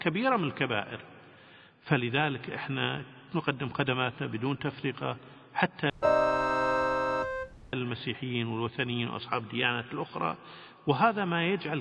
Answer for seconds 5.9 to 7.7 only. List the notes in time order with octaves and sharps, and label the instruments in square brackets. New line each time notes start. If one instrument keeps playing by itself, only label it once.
[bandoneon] C3 D#4 E6 [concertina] C5 [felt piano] D5 D#5